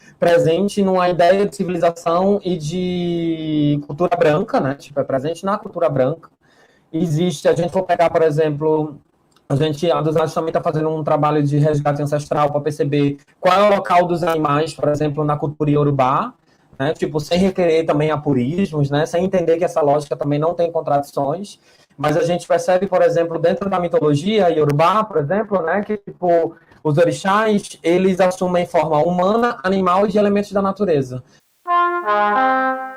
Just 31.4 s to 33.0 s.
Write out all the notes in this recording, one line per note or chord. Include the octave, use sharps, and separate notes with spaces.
F4
G#3
C4